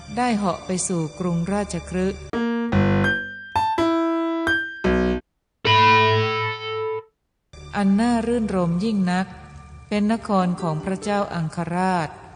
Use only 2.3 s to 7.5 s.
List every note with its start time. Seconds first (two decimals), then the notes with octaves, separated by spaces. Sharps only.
2.33 A#3
2.72 G1
3.04 G6
3.56 A5
3.78 E4
4.47 G6
4.84 B1
5.65 A4 B5